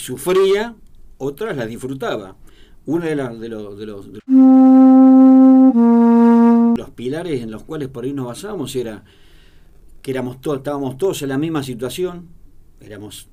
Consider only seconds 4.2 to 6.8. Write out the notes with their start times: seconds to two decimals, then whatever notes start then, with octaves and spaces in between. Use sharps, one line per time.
4.29 C4
5.72 A#3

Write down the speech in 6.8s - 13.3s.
los pilares en los cuales por ahí nos basábamos era que éramos todos, estábamos todos en la misma situación, éramos